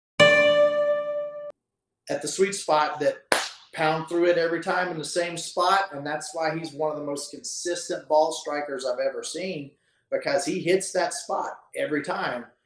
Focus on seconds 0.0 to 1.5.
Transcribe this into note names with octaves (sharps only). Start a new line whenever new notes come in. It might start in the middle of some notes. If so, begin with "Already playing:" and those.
D5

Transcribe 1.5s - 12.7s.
at the sweet spot that pound through it every time in the same spot. And that's why he's one of the most consistent ball strikers I've ever seen because he hits that spot every time.